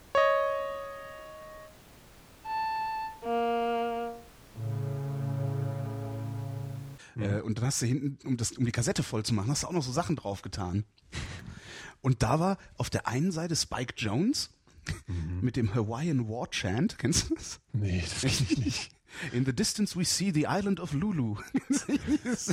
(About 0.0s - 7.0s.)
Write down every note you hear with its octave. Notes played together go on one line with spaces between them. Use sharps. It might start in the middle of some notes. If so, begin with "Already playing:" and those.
C#5 D#5
A5
A#3
A2 C#3